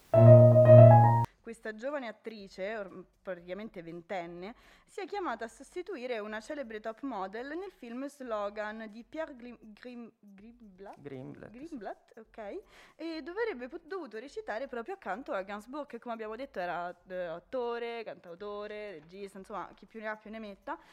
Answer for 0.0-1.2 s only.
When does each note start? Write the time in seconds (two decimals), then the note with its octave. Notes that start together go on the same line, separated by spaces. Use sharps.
0.14 A#2 E5
0.26 D#5
0.39 D#5
0.52 D#5
0.65 A#2 D#5
0.78 E5
0.91 G#5
1.04 A#5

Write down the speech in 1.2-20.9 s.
questa giovane attrice, praticamente ventenne, sia chiamata a sostituire una celebre top model nel film Slogan di Pierre Grim- Grim- Grimblatt, Grimblatt. Grimblatt, ok, e dove avrebbe pot- dovuto recitare proprio accanto a Gainsbourg, che come abbiamo detto era eh, attore, cantautore, regista, insomma chi più ne ha più ne metta.